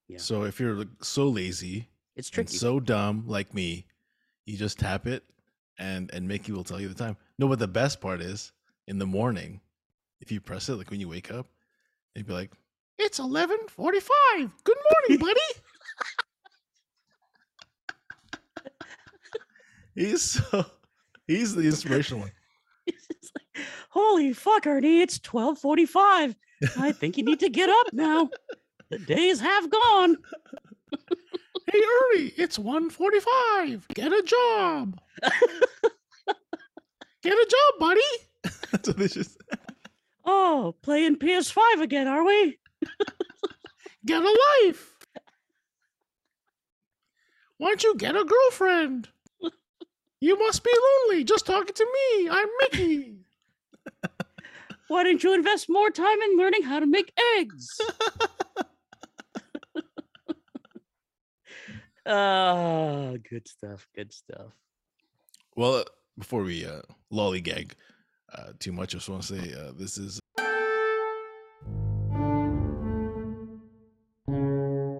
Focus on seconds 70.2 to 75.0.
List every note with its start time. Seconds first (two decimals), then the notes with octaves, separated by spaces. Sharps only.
70.38 A4 G5
71.63 G#1
72.12 D3 D4
72.48 G1 D2
72.82 A3
74.28 C#3